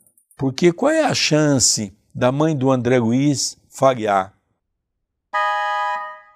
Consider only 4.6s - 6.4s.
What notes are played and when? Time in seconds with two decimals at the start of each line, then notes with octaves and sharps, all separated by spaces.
5.34 D#5 G#5 B5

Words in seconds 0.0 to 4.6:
Porque qual é a chance da mãe do André Luiz falhar?